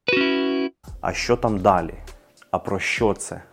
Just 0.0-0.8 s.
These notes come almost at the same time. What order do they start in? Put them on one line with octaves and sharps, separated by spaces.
B4 F#4 C#4 E4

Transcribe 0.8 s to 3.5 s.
А що там далі? А про що це?